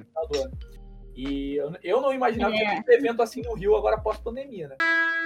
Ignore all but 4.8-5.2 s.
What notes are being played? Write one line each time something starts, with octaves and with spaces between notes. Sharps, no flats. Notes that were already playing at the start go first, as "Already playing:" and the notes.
Already playing: E4